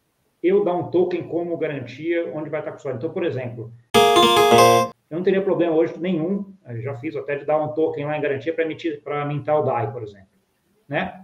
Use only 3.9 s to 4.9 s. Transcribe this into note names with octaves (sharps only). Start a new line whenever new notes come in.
A#3 G#4
F4
A#3
G#4
A#2
C5